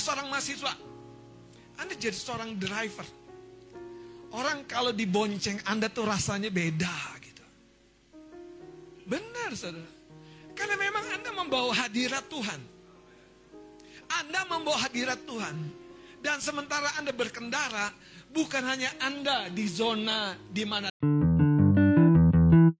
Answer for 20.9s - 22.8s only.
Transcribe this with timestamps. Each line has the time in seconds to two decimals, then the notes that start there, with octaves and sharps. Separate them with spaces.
21.03 D3
21.21 E2
21.39 D3
21.59 G2
21.77 D4
21.97 E3
22.15 E2
22.33 E2
22.52 E3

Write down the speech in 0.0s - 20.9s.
seorang mahasiswa. Anda jadi seorang driver. Orang kalau dibonceng Anda tuh rasanya beda gitu. Benar saudara. Karena memang Anda membawa hadirat Tuhan. Anda membawa hadirat Tuhan. Dan sementara Anda berkendara, bukan hanya Anda di zona di mana